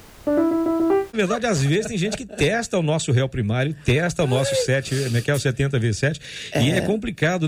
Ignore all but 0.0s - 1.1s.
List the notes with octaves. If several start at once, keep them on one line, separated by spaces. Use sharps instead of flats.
D4
E4
E4
E4
E4
G4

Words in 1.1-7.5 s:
verdade, às vezes tem gente que testa o nosso réu primário, testa o nosso 7, como é que é o 70 vezes 7, e é complicado,